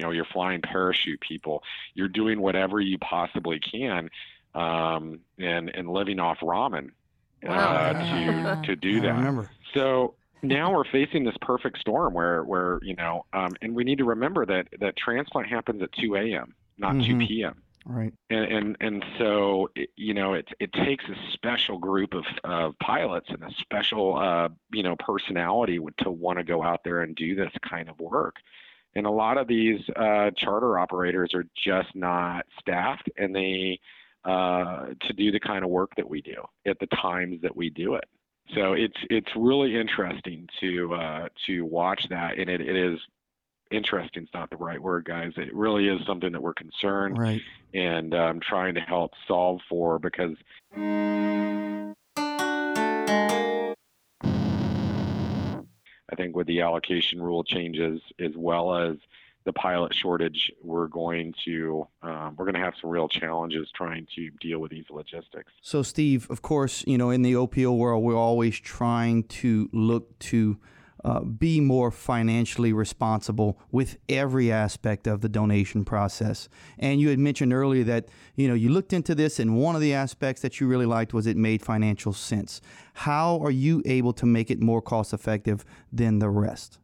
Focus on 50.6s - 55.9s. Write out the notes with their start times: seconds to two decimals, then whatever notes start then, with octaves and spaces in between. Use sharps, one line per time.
50.75 G#3 D#4
52.17 D4
52.39 F#4
52.75 A3
53.07 G#3
53.29 A#3
54.23 F#1 F2 G#2 C3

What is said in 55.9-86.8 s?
I think with the allocation rule changes as well as the pilot shortage, we're going to um, we're going to have some real challenges trying to deal with these logistics. So, Steve, of course, you know, in the OPO world, we're always trying to look to uh, be more financially responsible with every aspect of the donation process. And you had mentioned earlier that you know you looked into this, and one of the aspects that you really liked was it made financial sense. How are you able to make it more cost effective than the rest?